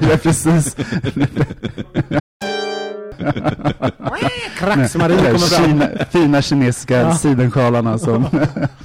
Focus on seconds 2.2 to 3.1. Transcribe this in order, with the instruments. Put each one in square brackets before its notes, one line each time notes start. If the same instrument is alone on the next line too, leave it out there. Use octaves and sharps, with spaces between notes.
[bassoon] D3 [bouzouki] G3 [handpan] G#3 [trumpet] G5